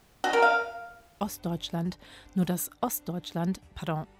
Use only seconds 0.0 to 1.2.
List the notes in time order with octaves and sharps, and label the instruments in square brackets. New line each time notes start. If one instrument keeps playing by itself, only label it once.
[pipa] F#4
A#4
F5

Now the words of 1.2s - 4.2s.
Ostdeutschland, nur dass Ostdeutschland, pardon,